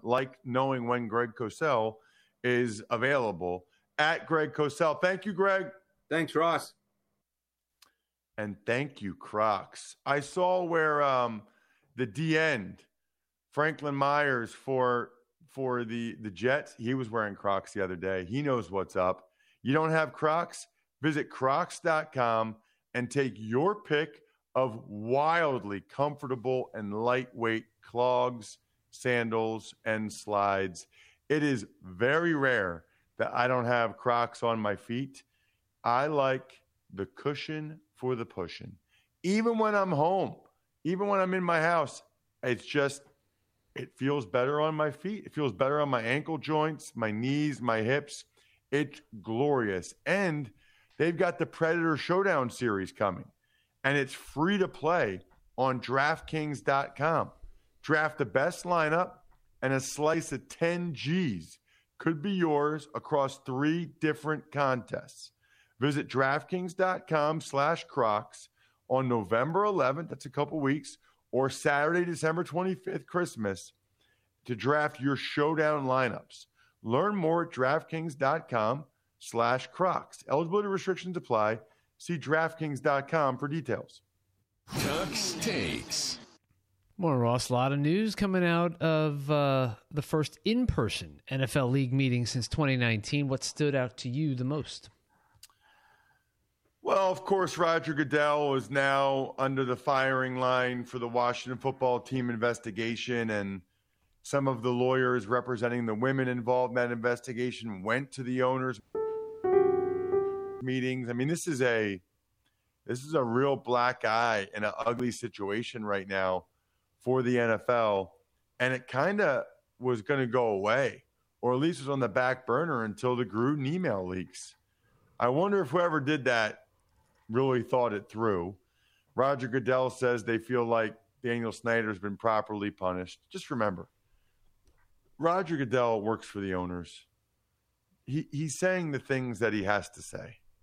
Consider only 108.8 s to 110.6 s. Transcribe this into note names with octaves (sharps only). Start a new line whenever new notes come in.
A4
F#4
G4
G4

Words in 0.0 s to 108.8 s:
like knowing when Greg Cosell– is available at Greg Cosell. Thank you, Greg. Thanks, Ross. And thank you, Crocs. I saw where um, the D end, Franklin Myers for for the the Jets. He was wearing Crocs the other day. He knows what's up. You don't have Crocs? Visit crocs.com and take your pick of wildly comfortable and lightweight clogs, sandals, and slides. It is very rare that I don't have Crocs on my feet. I like the cushion for the pushing. Even when I'm home, even when I'm in my house, it's just, it feels better on my feet. It feels better on my ankle joints, my knees, my hips. It's glorious. And they've got the Predator Showdown series coming, and it's free to play on DraftKings.com. Draft the best lineup and a slice of 10 G's could be yours across three different contests. Visit DraftKings.com slash Crocs on November 11th, that's a couple weeks, or Saturday, December 25th, Christmas, to draft your showdown lineups. Learn more at DraftKings.com slash Crocs. Eligibility restrictions apply. See DraftKings.com for details. Tux takes. More Ross, a lot of news coming out of uh, the first in person NFL League meeting since 2019. What stood out to you the most? Well, of course, Roger Goodell is now under the firing line for the Washington football team investigation, and some of the lawyers representing the women involved in that investigation went to the owners'